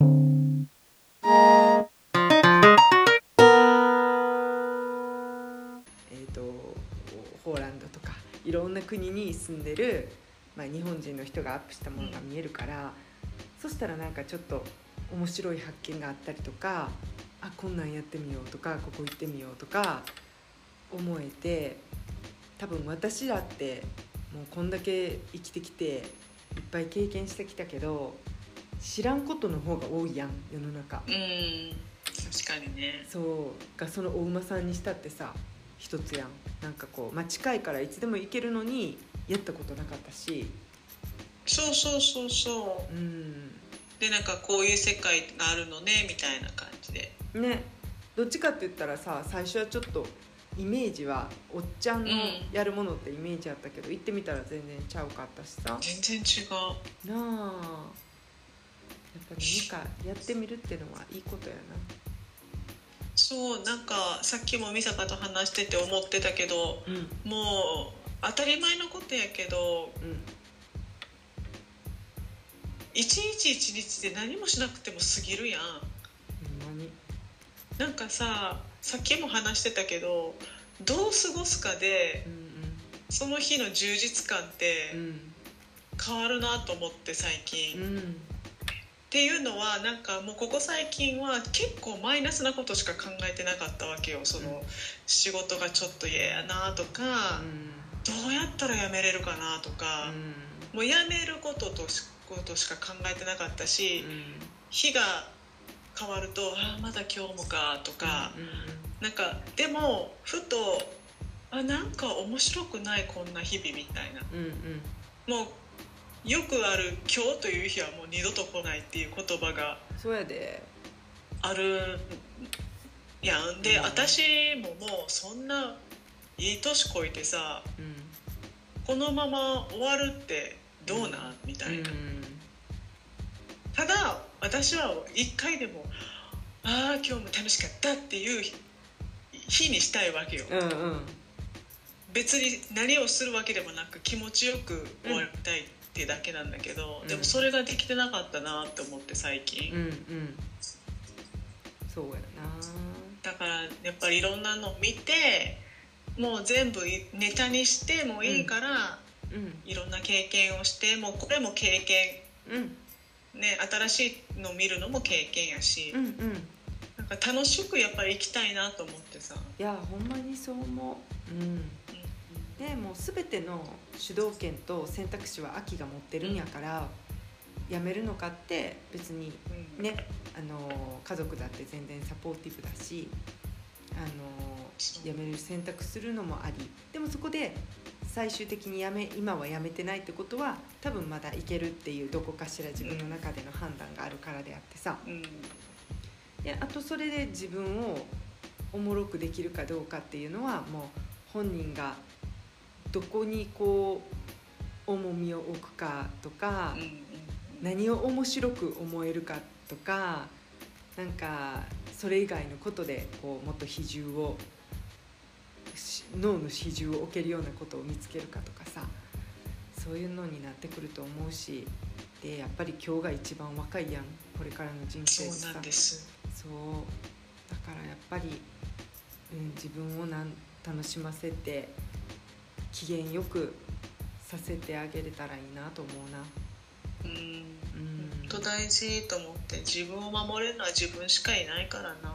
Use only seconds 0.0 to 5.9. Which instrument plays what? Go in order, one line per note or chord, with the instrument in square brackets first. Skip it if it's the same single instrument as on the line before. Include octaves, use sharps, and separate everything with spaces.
[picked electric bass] D3 C4
[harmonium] G#3 A#3 G#4 [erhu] A#5
[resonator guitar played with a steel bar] F3
D#4
F3
G#3
A#5
F#4
A#4
[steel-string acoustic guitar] B3 A#4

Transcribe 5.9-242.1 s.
えーと、ホーランドとかいろんな国に住んでる、まあ、日本人の人がアップしたものが見えるから、そしたらなんかちょっと面白い発見があったりとかあこんなんやってみようとかここ行ってみようとか思えて多分私らってもうこんだけ生きてきていっぱい経験してきたけど知らんことの方が多いやん世の中。うん確かにね。そうがそのお馬さんにしたってさ一つやん。なんかこう、まあ、近いからいつでも行けるのにやったことなかったし。そうそうそうそう。うん。でなんかこういう世界があるのねみたいな感じで。ね。どっちかって言ったらさ最初はちょっとイメージはおっちゃんのやるものってイメージあったけど、うん、行ってみたら全然ちゃうかったしさ。全然違う。なあ。やっぱり何かやってみるっていうのはいいことやな。そうなんかさっきも美坂と話してて思ってたけど、うん、もう当たり前のことやけど、うん、一日一日で何もしなくても過ぎるやん。なんかささっきも話してたけどどう過ごすかで、うんうん、その日の充実感って変わるなと思って最近。うんっていうのはなんかもうここ最近は結構マイナスなことしか考えてなかったわけよ。その仕事がちょっと嫌やなとか、うん、どうやったら辞めれるかなとか、うん、もう辞めることとことしか考えてなかったし、うん、日が変わると「ああまだ今日もか」とか、うんうん、なんかでもふと「あなんか面白くないこんな日々」みたいな、うんうん、もうよくある今日という日はもう二度と来ないっていう言葉がそうやで。あるやん。で、うん、私ももうそんないい年こいてさ、うん、このまま終わるってどうなん、みたいな、うん、ただ私は一回でもああ今日も楽しかったっていう日にしたいわけよ、うんうん、別に何をするわけでもなく気持ちよく終わりたい、ってだけなんだけど、うん、でもそれができてなかったなって思って最近、うんうん、そうやな。だからやっぱりいろんなの見てもう全部ネタにしてもいいから、うん、いろんな経験をしてもうこれも経験、うん、ね、新しいの見るのも経験やし、うんうん、なんか楽しくやっぱり生きたいなと思ってさ。いやほんまにそう思う。うんでもう全ての主導権と選択肢は秋が持ってるんやから、辞めるのかって別にね、あの家族だって全然サポーティブだしあの辞める選択するのもあり。でもそこで最終的にやめ今は辞めてないってことは多分まだいけるっていうどこかしら自分の中での判断があるからであってさ、であとそれで自分をおもろくできるかどうかっていうのはもう本人がどこにこう重みを置くかとか、何を面白く思えるかとかなんかそれ以外のことでこうもっと比重を脳の比重を置けるようなことを見つけるかとかさそういうのになってくると思うしでやっぱり今日が一番若いやんこれからの人生そうなんです。そう。だからやっぱり、うん、自分をなん楽しませて機嫌よくさせてあげれたらいいなと思うな。うん。と大事と思って自分を守れるのは自分しかいないからな。